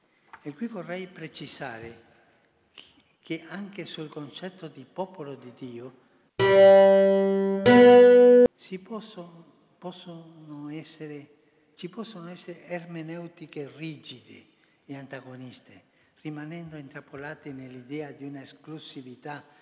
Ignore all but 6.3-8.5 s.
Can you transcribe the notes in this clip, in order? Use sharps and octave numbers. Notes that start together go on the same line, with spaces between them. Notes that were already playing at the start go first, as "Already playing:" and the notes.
G3
B3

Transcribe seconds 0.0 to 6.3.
E qui vorrei precisare che anche sul concetto di popolo di Dio